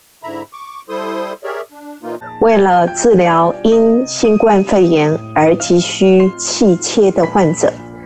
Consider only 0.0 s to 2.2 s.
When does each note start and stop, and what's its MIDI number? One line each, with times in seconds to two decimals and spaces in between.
0.23 0.42 44
0.23 0.42 50
0.23 0.42 64
0.23 0.42 76
0.23 0.42 82
0.23 0.42 83
0.53 0.81 85
0.53 0.81 86
0.89 1.33 55
0.89 1.33 64
0.89 1.33 69
0.89 1.33 72
0.89 1.33 84
0.89 1.33 87
1.44 1.61 67
1.44 1.61 68
1.44 1.61 70
1.44 1.61 73
1.44 1.61 74
1.44 1.61 76
1.72 1.98 62
2.03 2.15 46
2.03 2.15 52
2.03 2.15 58
2.03 2.15 63
2.03 2.15 65